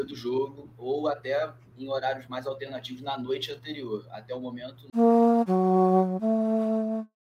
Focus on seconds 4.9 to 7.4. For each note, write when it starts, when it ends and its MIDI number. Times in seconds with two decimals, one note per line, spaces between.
4.94 5.42 58
5.47 6.17 54
6.20 7.00 57